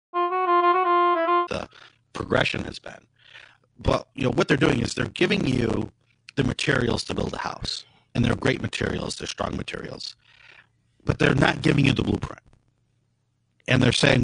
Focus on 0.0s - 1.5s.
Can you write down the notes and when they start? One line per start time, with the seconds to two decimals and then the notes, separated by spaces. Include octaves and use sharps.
0.15 F4
0.31 F#4
0.47 F4
0.62 F4
0.74 F#4
0.85 F4
1.15 E4
1.27 F4